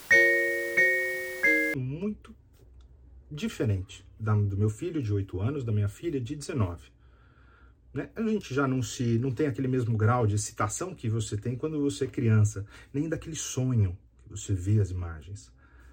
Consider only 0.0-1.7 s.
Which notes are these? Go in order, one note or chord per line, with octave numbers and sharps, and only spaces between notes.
F4 A#4 C#5 A#6 C#7
F#4 C5 A#6 C#7
D#4 A#4 C#5 G#6 C7